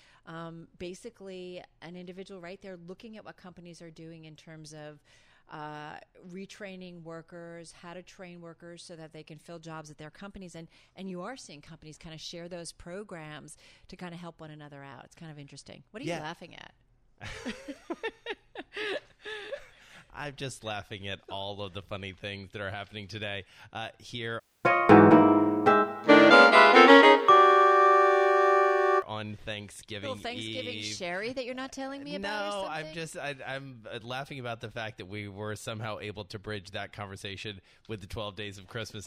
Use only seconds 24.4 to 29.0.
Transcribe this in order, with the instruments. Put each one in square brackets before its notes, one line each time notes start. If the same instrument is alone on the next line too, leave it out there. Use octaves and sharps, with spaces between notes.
[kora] F4 C#5 D#5
G#2 E3 F#3 G4
G#2 A#3 E4
G#3 G4 E5
[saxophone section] A2 D#3 D4
G#3 A#3 B3 C#4 D5 F5
G#3 F4 G4 B4 E5
B3 C4 F4 A4 A#4 C5
C#4 A#4
D#4 G#4 C#5
[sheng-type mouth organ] F#4 G4 D5 [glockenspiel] D6